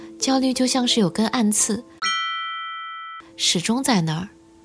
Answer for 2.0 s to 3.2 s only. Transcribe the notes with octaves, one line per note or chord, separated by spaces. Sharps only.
E6 F#6 B6 D7 G7